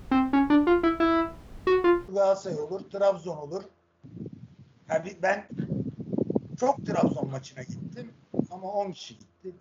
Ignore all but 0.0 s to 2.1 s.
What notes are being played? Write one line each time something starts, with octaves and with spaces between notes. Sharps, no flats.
C4
C#4
D4
F4
E4
E4
F#4
F4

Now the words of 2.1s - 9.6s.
Galatasaray olur, Trabzon olur. Yani ben çok Trabzon maçına gittim ama 10 kişi gittik,